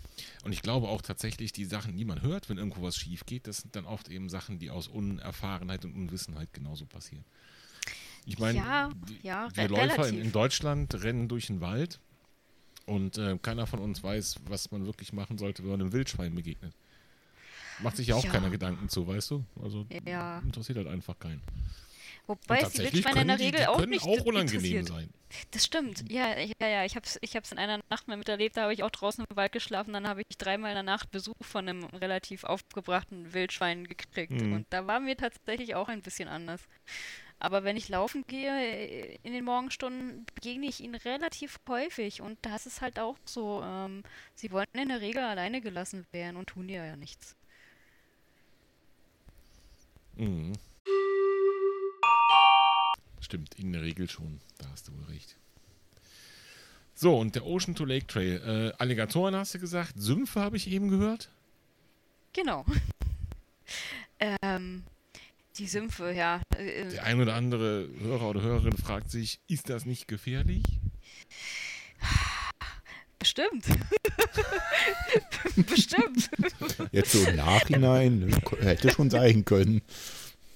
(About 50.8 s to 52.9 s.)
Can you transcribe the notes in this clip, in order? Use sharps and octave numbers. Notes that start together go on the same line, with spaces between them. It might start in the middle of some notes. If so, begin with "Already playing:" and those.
G4
A#5 D6 D#7
G5 C#6 F7 G7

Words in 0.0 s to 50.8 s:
Und ich glaube auch tatsächlich, die Sachen, die man hört, wenn irgendwo was schief geht, das sind dann oft eben Sachen, die aus Unerfahrenheit und Unwissenheit genauso passieren. Ich meine, ja, ja, wir Läufer in, in, Deutschland rennen durch den Wald und äh, keiner von uns weiß, was man wirklich machen sollte, wenn man einem Wildschwein begegnet. Macht sich ja auch ja. keiner Gedanken zu, weißt du? Also ja. interessiert halt einfach keinen. Wobei es die Wildschweine in der Regel die, die auch nicht auch unangenehm sein. Das stimmt. Ja, ja, ja. Ich habe es ich in einer Nacht mal miterlebt. Da habe ich auch draußen im Wald geschlafen. Dann habe ich dreimal in der Nacht Besuch von einem relativ aufgebrachten Wildschwein gekriegt. Mhm. Und da war mir tatsächlich auch ein bisschen anders. Aber wenn ich laufen gehe äh, in den Morgenstunden, begegne ich ihnen relativ häufig. Und da ist es halt auch so, ähm, sie wollen in der Regel alleine gelassen werden und tun dir ja nichts. Mhm.